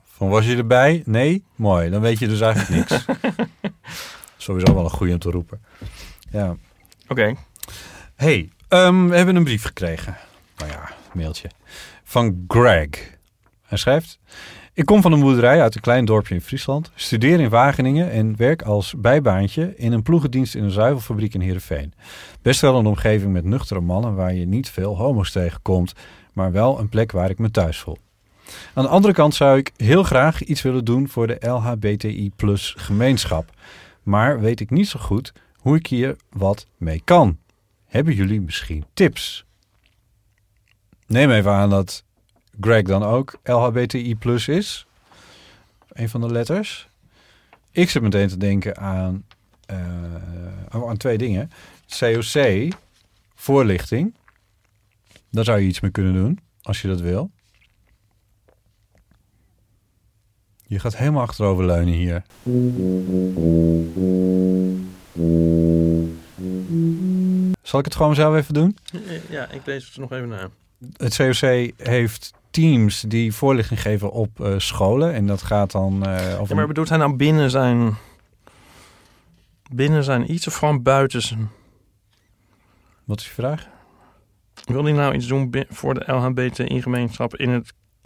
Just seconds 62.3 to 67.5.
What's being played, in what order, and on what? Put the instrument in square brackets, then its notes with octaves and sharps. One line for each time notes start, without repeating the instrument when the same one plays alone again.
[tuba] B2
F#2
F#2
E2
F#2
E2
F#2
E3
F#3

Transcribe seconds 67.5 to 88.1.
Zal ik het gewoon zelf even doen? Ja, ik lees het nog even na. Het COC heeft teams die voorlichting geven op eh, scholen. En dat gaat dan eh over... Ja, maar bedoelt hij nou binnen zijn, binnen zijn iets of gewoon buiten zijn? Wat is je vraag? Wil hij nou iets doen voor de LHBTI-gemeenschap in het,